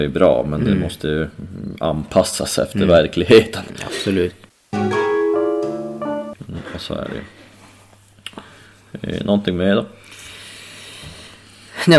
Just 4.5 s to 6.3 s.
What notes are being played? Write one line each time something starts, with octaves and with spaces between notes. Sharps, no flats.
G#2 C#4 F#4 G4
E4 G#4 A#4 C#6 G#6
F4 D5
D2
D4 D5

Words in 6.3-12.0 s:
Mm, och så är det Eh, någonting mer då? Nej